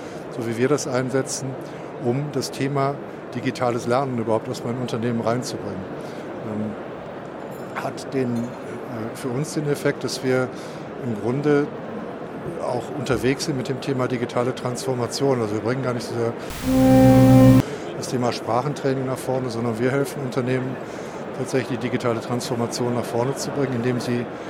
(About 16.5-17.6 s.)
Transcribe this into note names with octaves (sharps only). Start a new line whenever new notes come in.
C2 B2 C4